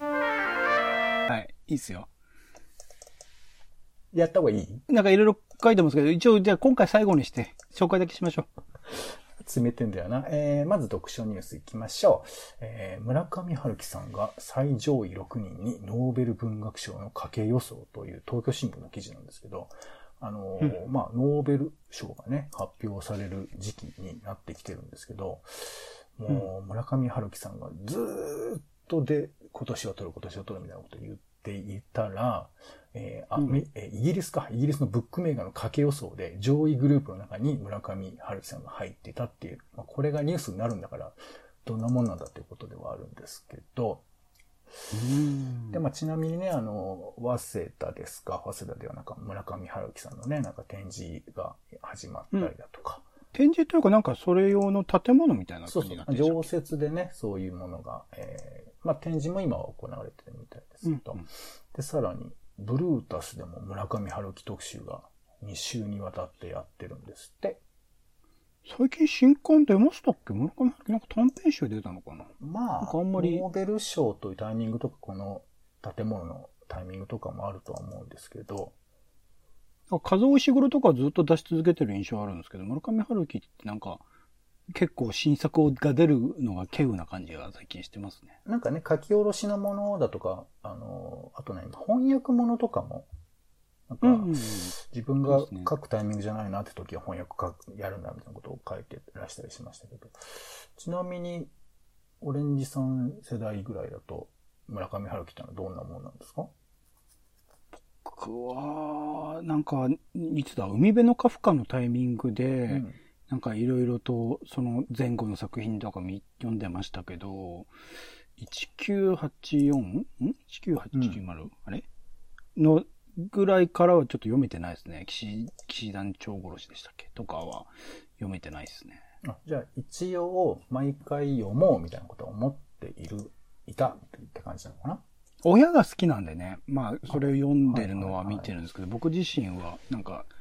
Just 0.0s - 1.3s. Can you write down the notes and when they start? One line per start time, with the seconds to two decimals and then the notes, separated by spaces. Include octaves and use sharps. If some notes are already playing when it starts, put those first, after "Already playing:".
Already playing: D4
0.13 C5
0.21 A#4
0.29 A4
0.38 G4
0.46 A#3 F4
0.56 C5
0.67 D5
0.77 E5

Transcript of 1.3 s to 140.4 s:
はい。いいっすよ。やった方がいい？なんかいろいろ書いてますけど、一応、じゃあ今回最後にして、紹介だけしましょう。詰めてんだよな。えー、まず読書ニュースいきましょう。えー、村上春樹さんが最上位6人にノーベル文学賞の家計予想という東京新聞の記事なんですけど、あのーまあ、ノーベル賞がね、発表される時期になってきてるんですけど、もう、村上春樹さんがずーっとで、今年は取る、今年は取るみたいなことを言っていたら、えーあうん。めえーイギリスか、イギリスのブックメーカーの家計予想で上位グループの中に村上春樹さんが入っていたっていう、まあ、これがニュースになるんだから、どんなもんなんだっていうことではあるんですけど、で、まあ、ちなみにね、あの、早稲田ですか、早稲田ではなんか村上春樹さんのね、なんか展示が始まったりだとか、展示というかなんかそれ用の建物みたいな感じになって、常設でね、そういうものが、えーまあ、展示も今は行われてるみたいですけど、うんうん。で、さらに、ブルータスでも村上春樹特集が 2週にわたってやってるんですって。最近新刊出ましたっけ？村上春樹なんか短編集出たのかな？まあ、なんかあんまり。ノーベル賞というタイミングとか、この建物のタイミングとかもあるとは思うんですけど、なんか風尾石黒とかずっと出し続けてる印象あるんですけど、村上春樹ってなんか、結構新作が出るのが稀有な感じが最近してますね。なんかね、書き下ろしのものだとか、あの、あとね、翻訳ものとかも、なんか、うん。自分がそうですね書くタイミングじゃないなって時は翻訳書くやるんだみたいなことを書いてらしたりしましたけど。ちなみに、オレンジさん世代ぐらいだと、村上春樹ってのはどんなもんなんですか？僕は、なんか、いつだ、海辺のカフカのタイミングで、うんなんかいろいろとその前後の作品とか見読んでましたけど、1984? ん ?1980? あれ？のぐらいからはちょっと読めてないですね。騎士、騎士団長殺しでしたっけ？とかは読めてないですね。あじゃあ、一応、毎回読もうみたいなことを思っている、いたって感じなのかな？親が好きなんでね、まあ、それを読んでるのは見てるんですけど、僕自身は、なんか、